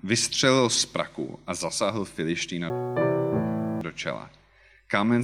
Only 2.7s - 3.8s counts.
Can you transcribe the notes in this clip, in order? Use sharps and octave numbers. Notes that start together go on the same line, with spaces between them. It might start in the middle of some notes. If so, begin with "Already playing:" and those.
Already playing: B2 C#5
C3 E3 D5
A2 E3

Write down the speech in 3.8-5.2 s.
do čela. Kámen